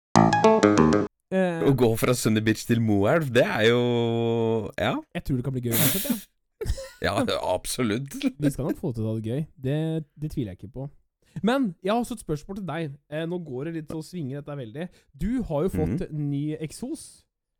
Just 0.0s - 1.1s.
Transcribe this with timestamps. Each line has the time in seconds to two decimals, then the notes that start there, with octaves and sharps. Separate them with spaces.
0.16 A1
0.33 G#5
0.44 A3
0.63 G#2
0.78 D#2
0.93 G#2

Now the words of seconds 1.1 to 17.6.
Eh, Å gå fra Sunny Bitch til Moelv, det er jo Ja. jeg tror det kan bli gøy uansett, ja. Ja, absolutt. Vi skal nok få til å ha det gøy. Det, det tviler jeg ikke på. Men jeg har også et spørsmål til deg. Eh, nå går det litt så svinger dette veldig. Du har jo fått ny eksos.